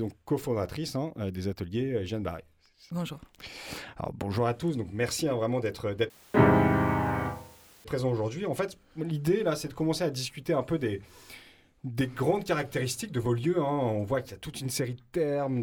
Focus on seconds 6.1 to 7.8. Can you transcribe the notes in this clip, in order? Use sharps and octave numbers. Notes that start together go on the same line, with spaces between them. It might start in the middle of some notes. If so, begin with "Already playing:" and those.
E2 G#2 C3 G3 G#3